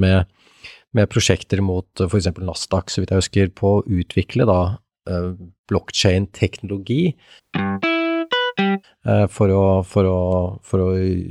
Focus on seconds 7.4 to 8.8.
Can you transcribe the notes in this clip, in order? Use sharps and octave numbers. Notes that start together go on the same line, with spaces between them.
E2 G2
E4
B4
G3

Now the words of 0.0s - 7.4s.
med, med, prosjekter mot f.eks. Nasdaq, så vidt jeg husker, på å utvikle da blockchain-teknologi